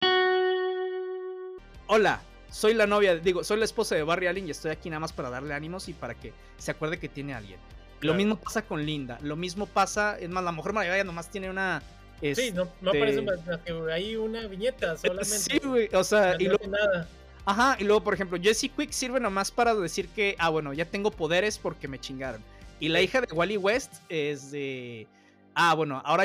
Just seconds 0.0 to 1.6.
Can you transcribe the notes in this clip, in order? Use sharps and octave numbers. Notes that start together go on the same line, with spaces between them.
F#4